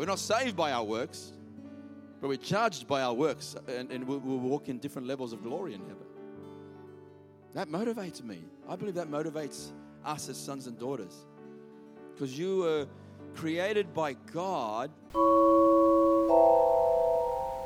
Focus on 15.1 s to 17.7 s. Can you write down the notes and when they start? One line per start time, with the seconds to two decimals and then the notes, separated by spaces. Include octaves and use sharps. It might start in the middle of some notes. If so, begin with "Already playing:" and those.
15.14 E4 C#5 B5 C#6
16.28 B4 C5 E5 G5 A5 A#5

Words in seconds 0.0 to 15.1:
We're not saved by our works, but we're judged by our works, and, and we'll, we'll walk in different levels of glory in heaven. That motivates me. I believe that motivates us as sons and daughters. Because you were created by God